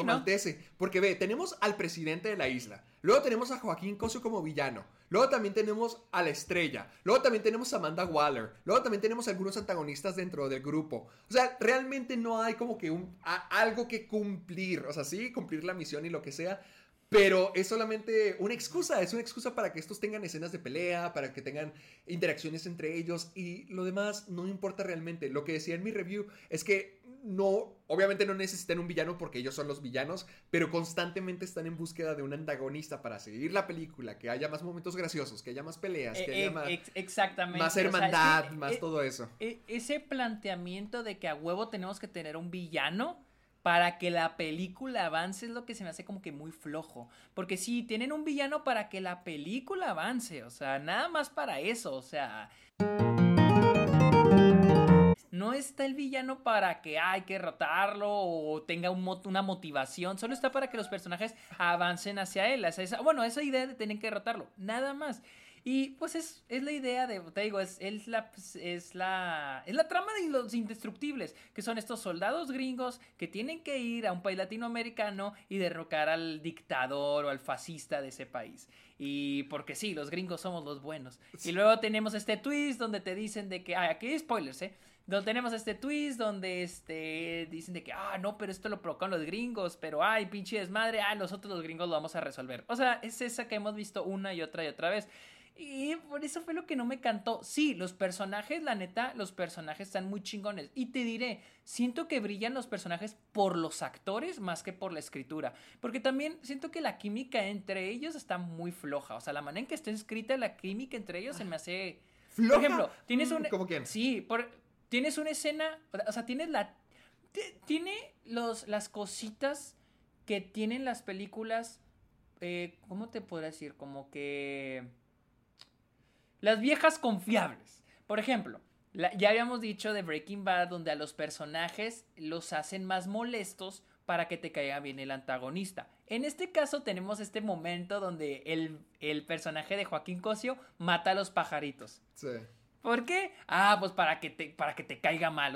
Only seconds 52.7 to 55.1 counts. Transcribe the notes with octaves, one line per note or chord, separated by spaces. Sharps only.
G#3
A#2
F3
A#2 D#4
G#4
G#3
A#4
D#2 D#5
C#5
D#3
C5
D#2 A#4
G4
G3
G4
F2
G4
D#3
G#4
F2 A#4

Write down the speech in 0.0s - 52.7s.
Maltese, porque ve, tenemos al presidente de la isla, luego tenemos a Joaquín Cosio como villano, luego también tenemos a la estrella, luego también tenemos a Amanda Waller, luego también tenemos algunos antagonistas dentro del grupo. O sea, realmente no hay como que un, a- algo que cumplir, o sea, sí, cumplir la misión y lo que sea. Pero es solamente una excusa, es una excusa para que estos tengan escenas de pelea, para que tengan interacciones entre ellos y lo demás no importa realmente. Lo que decía en mi review es que no, obviamente no necesitan un villano porque ellos son los villanos, pero constantemente están en búsqueda de un antagonista para seguir la película, que haya más momentos graciosos, que haya más peleas, que Eh, haya eh, más, ex- exactamente. más O sea, hermandad, eh, más eh, todo eso. Ese planteamiento de que a huevo tenemos que tener un villano para que la película avance es lo que se me hace como que muy flojo. Porque sí, tienen un villano para que la película avance, o sea, nada más para eso, o sea,